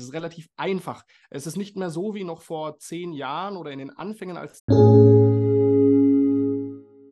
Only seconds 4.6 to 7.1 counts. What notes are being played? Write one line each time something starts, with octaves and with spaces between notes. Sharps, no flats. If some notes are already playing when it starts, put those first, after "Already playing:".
A2 C#4 G#4